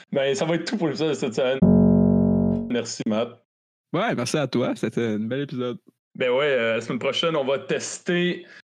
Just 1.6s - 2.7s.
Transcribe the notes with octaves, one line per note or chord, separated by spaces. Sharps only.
F#1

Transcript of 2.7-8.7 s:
Merci, Matt. Ouais, merci à toi. C'était un bel épisode. Ben ouais, euh, la semaine prochaine, on va tester.